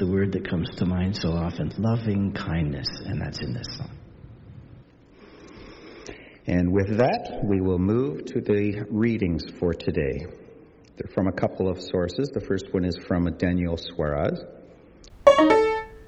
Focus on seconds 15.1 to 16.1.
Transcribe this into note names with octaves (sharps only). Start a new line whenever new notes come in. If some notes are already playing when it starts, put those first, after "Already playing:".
C#5
D#4
A4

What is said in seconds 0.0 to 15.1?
the word that comes to mind so often. Loving kindness, and that's in this song. And with that, we will move to the readings for today. They're from a couple of sources. The first one is from Daniel Suarez.